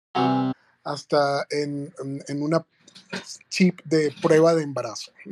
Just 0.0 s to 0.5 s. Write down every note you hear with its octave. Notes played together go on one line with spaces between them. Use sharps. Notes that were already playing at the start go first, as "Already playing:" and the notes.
C3 E3 F#3 G3 F#4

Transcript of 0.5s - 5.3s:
hasta en, en, una chip de prueba de embarazo.